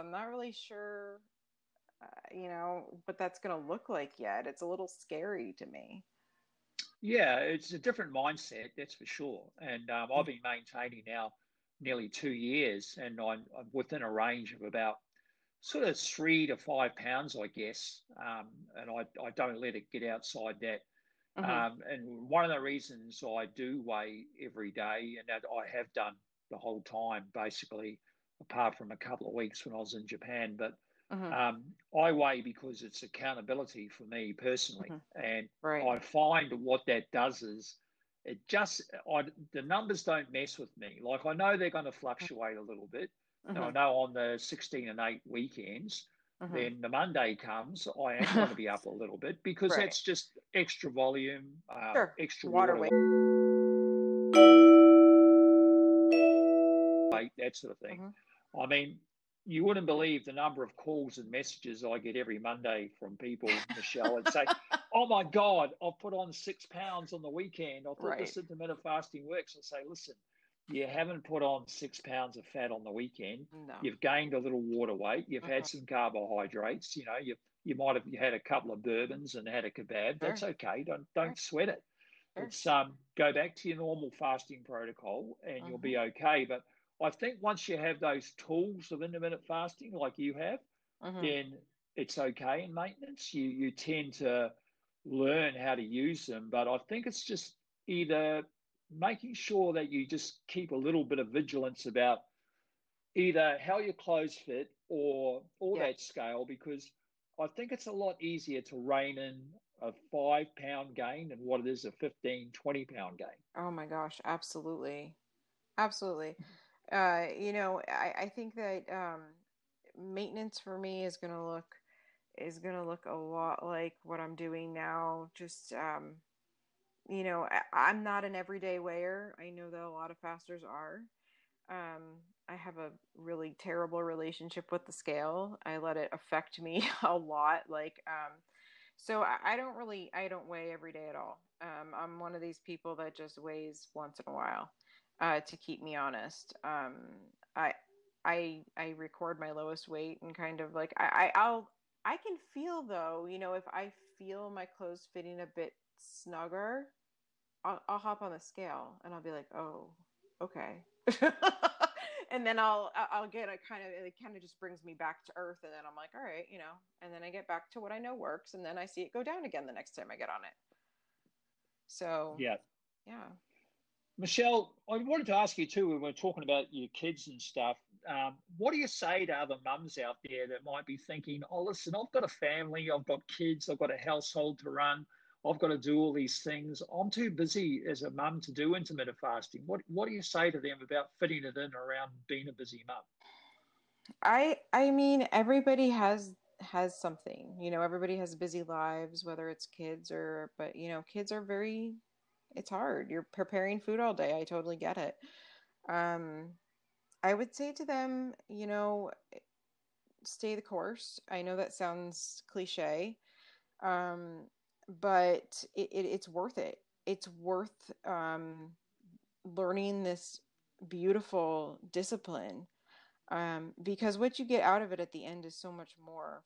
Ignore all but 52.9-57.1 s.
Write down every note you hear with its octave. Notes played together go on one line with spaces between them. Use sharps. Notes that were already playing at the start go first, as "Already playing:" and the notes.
Already playing: A3 F#4 B4
E4 D5 F#5
E4 B4 E5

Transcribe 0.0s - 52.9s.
I'm not really sure, uh, you know, what that's gonna look like yet. It's a little scary to me. Yeah, it's a different mindset, that's for sure. And um, I've been maintaining now nearly two years, and I'm, I'm within a range of about sort of three to five pounds, I guess. Um, and I, I don't let it get outside that. Mm-hmm. Um, and one of the reasons I do weigh every day, and that I have done the whole time, basically, apart from a couple of weeks when I was in Japan, but mm-hmm. um, I weigh because it's accountability for me personally. Mm-hmm. And right. I find what that does is it just, I, the numbers don't mess with me. Like I know they're going to fluctuate a little bit. Mm-hmm. I know on the 16 and 8 weekends, mm-hmm. then the Monday comes, I am going to be up a little bit because right. that's just extra volume, uh, sure. extra water, water weight.